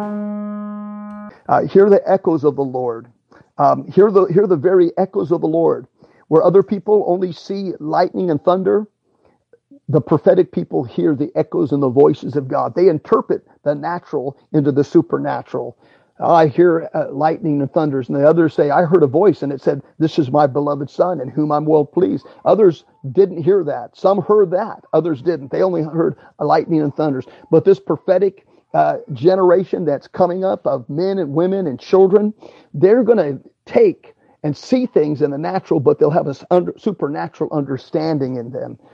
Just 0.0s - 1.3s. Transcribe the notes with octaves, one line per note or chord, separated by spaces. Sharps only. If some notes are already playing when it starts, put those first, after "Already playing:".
Already playing: G#3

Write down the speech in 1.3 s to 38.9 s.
Uh, hear the echoes of the Lord. Um, hear the hear the very echoes of the Lord. Where other people only see lightning and thunder, the prophetic people hear the echoes and the voices of God. They interpret the natural into the supernatural. I hear uh, lightning and thunders, and the others say, I heard a voice, and it said, This is my beloved Son, in whom I'm well pleased. Others didn't hear that. Some heard that, others didn't. They only heard lightning and thunders. But this prophetic uh, generation that's coming up of men and women and children, they're going to take and see things in the natural, but they'll have a under, supernatural understanding in them.